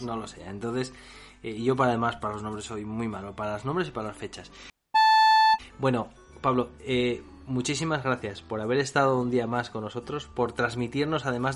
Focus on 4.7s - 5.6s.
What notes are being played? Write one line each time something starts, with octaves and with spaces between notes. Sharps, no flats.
A5